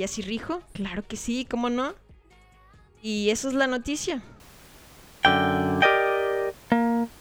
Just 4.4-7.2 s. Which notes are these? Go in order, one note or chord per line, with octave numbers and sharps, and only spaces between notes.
F#2 D3 G5
G4 A#4 D5 D#5 G5
A#3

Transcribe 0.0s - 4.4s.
Rijo. Claro que sí, ¿cómo no? Y eso es la noticia.